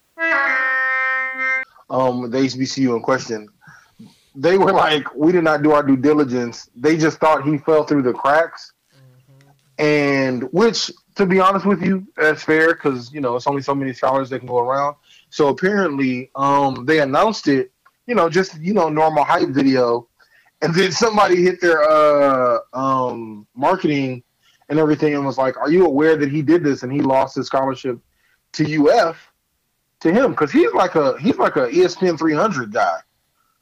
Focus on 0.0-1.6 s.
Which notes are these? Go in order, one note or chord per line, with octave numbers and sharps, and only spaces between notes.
E4
C#4
C4
C4